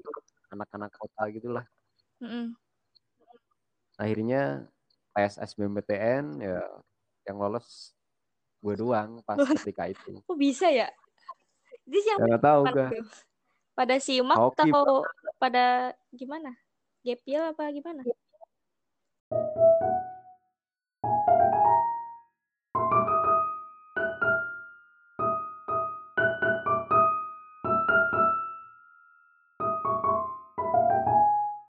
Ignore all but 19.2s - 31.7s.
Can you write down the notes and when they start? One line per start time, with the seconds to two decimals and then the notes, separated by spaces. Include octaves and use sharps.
19.31 D#5
19.56 E5
19.81 F#5
21.04 G#5
21.27 F5
21.40 G5
21.52 G#5
21.64 A#5
22.75 C6
22.91 D6
23.07 D#6
23.24 D#6
23.96 F#6
24.21 F6
25.19 D#6
25.68 D#6
26.17 F#6
26.42 F#6
26.66 D6
26.91 D#6
27.65 E6
27.88 F6
28.13 E6
29.60 D#6
29.85 C#6
30.04 C#6
30.08 C6
30.58 B5
30.74 F5
30.90 G5
31.06 G#5